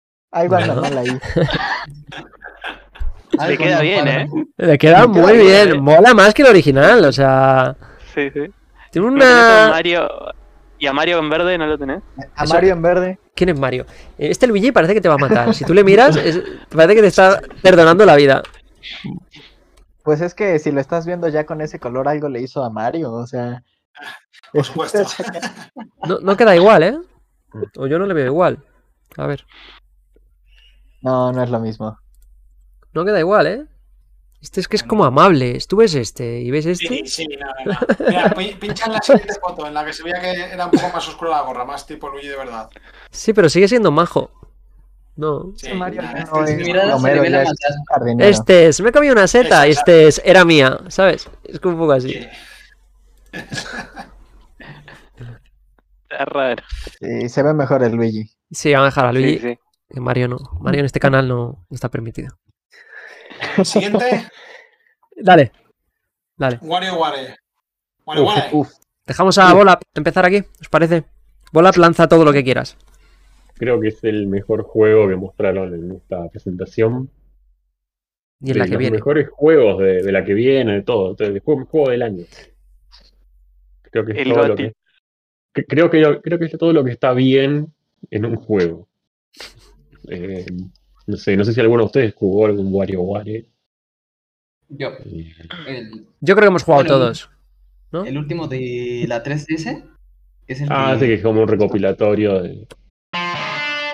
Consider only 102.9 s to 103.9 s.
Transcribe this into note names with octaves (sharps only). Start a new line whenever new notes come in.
F3
D3 G#3
D4